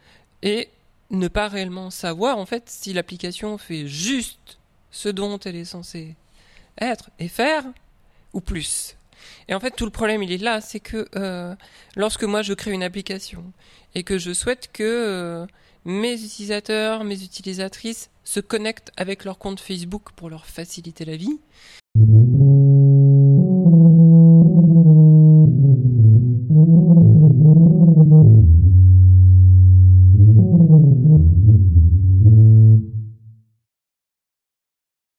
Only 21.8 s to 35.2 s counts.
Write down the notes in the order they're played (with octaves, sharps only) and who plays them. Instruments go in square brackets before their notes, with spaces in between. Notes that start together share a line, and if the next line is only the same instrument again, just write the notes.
[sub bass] A2
A2
B2
C#3
F#3
E3
E3
F#3
E3
E3
D#3
B2
C#3
B2
B2
A2
B2
D#3
E3
F#3
E3
A2
D#3
B2
D#3
E3
F#3
E3
D#3
D#3
A2
E2
F#2
G#2
A2
F#3
E3
D#3
C#3
B2
D#3
E2
F#2
A2
F#2
E2
F#2
F#2
A2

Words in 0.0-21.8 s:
et ne pas réellement savoir en fait si l'application fait juste ce dont elle est censée être et faire ou plus. Et en fait, tout le problème, il est là, c'est que euh, lorsque moi je crée une application et que je souhaite que euh, mes utilisateurs, mes utilisatrices se connectent avec leur compte Facebook pour leur faciliter la vie,